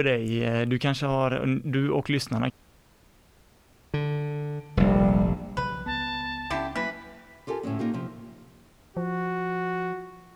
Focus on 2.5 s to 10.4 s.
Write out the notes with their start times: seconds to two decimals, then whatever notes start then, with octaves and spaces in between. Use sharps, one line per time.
3.94 D3
4.77 F1 A#1 G3
5.57 B1 C#3 F3 B4
5.86 C#2 B3 A5
6.50 C#2 D3 C#4 E4 G4
6.76 E3 F#3 A#3 B4 B6
7.47 F4 G4 A4 A#4 G#5
7.63 D2 A2 D3 G#3 C#4
7.79 A#3 D#4 F4 G4
7.94 C3 F3
8.97 F3 F#4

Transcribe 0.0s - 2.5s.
dig. Eh, Du kanske har, du och lyssnarna